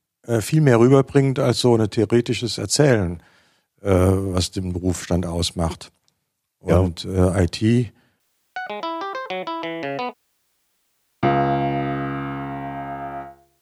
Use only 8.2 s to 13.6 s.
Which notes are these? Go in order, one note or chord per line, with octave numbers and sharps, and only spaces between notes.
F#5
G#3
E4
G4
C5
F#3
E4
E3
C#3
B3
C#2 C#3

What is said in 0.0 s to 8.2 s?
äh, viel mehr rüberbringt als so ein theoretisches Erzählen. Äh, was den Berufsstand ausmacht. Und ja. äh, IT,